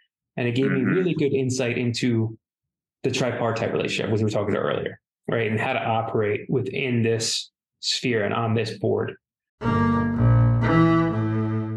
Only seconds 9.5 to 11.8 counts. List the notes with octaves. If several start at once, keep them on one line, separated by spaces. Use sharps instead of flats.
G1 A#3
A#1
E3
A2